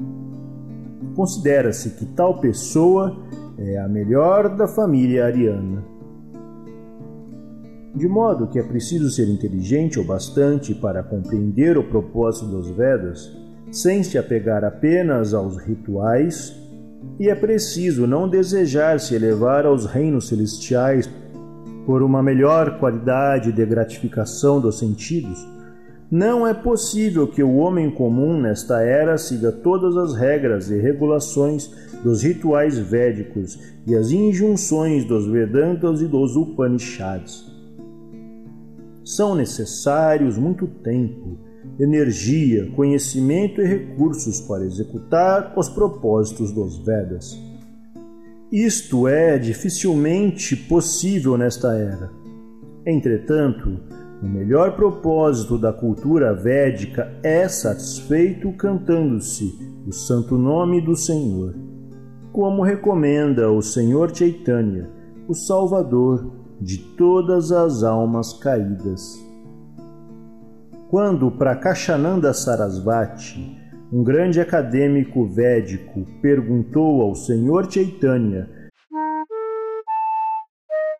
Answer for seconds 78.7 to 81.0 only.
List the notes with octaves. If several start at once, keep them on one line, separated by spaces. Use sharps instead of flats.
D#4
A4
A5
D#5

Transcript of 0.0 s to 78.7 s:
Considera-se que tal pessoa é a melhor da família ariana. De modo que é preciso ser inteligente o bastante para compreender o propósito dos Vedas, sem se apegar apenas aos rituais, e é preciso não desejar se elevar aos reinos celestiais por uma melhor qualidade de gratificação dos sentidos, não é possível que o homem comum nesta era siga todas as regras e regulações dos rituais védicos e as injunções dos Vedantas e dos Upanishads. São necessários muito tempo, energia, conhecimento e recursos para executar os propósitos dos Vedas. Isto é dificilmente possível nesta era. Entretanto, o melhor propósito da cultura védica é satisfeito cantando-se o santo nome do Senhor, como recomenda o Senhor Chaitanya, o Salvador de todas as almas caídas. Quando Prakashananda Sarasvati um grande acadêmico védico perguntou ao Senhor Chaitanya